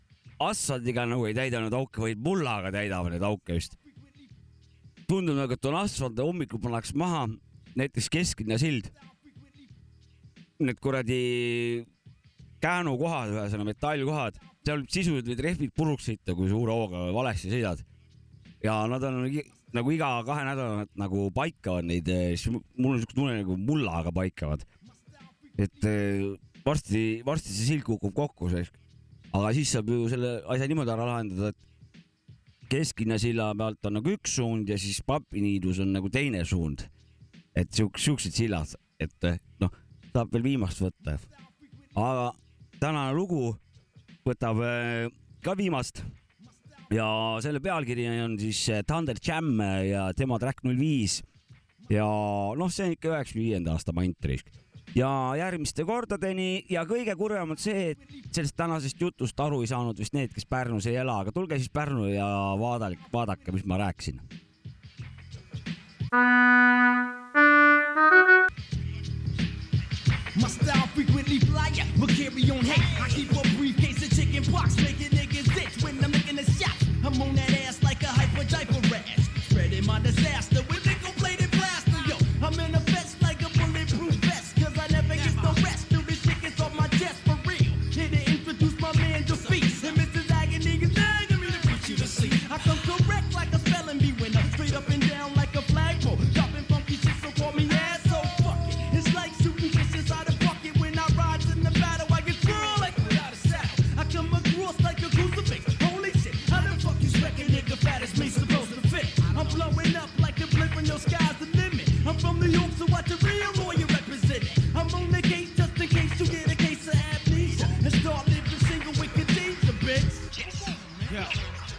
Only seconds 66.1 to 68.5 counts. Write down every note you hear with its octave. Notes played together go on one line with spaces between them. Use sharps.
B3
D4
D#4
F#4
F#4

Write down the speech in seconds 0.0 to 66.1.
asfaldiga nagu ei täida neid auke, vaid mullaga täidavad neid auke just. tundub nagu, et on asfalt ja hommikul pannakse maha näiteks kesklinna sild. Need kuradi käänukohad, ühesõnaga metallkohad, seal sisuliselt võid rehvid puruks sõita, kui suure hooga valesti sõidad. ja nad on nagu nagu iga kahe nädala nagu paikavad neid, siis mul on siuke tunne nagu mullaga paikavad. et eh, varsti, varsti see sild kukub kokku, aga siis saab ju selle asja niimoodi ära lahendada, et kesklinna silla pealt on nagu üks suund ja siis papiniidus on nagu teine suund. et siuk-, siuksed sillad, et eh, noh, saab veel viimast võtta. aga tänane lugu võtab eh, ka viimast. Ja selle pealkiri on siis eh, Thunder Jam ja tema track null viis. Ja noh, see on ikka üheksakümne viienda aasta mantrisk ja järgmiste kordadeni ja kõige kurvem on see, et sellest tänasest jutust aru ei saanud vist need, kes Pärnus ei ela, aga tulge siis Pärnu ja vaadake, vaadake, mis ma rääkisin.